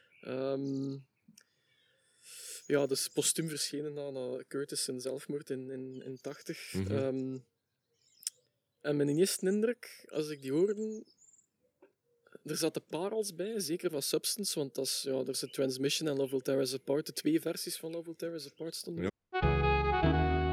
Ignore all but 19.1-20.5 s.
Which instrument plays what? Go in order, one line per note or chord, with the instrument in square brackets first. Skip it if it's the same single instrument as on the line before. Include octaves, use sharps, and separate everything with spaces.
[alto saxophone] F#4
[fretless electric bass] C#2 C#3 E3 [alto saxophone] G#4
[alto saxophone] G#4
G#4
F#4
[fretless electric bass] D#2 D#3 A#3 C#4 [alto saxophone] E4
[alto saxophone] F#4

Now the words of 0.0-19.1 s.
Ehm, ja, dus postuum verschenen na, na Curtis zijn zelfmoord in, in, in 80. Mhm. Ehm, en mijn eerste indruk, als ik die hoorde, er zaten parels bij, zeker van Substance, want dat is, ja, er Transmission en Love Will Tear Us Apart, de twee versies van Love Will Tear Us Apart stonden Ja.